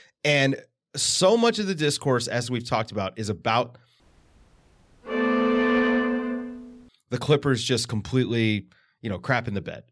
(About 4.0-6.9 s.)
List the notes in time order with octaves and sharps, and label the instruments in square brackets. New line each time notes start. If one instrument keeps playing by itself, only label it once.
[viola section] A3 D5 [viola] B3 C5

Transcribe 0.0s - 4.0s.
and so much of the discourse, as we've talked about, is about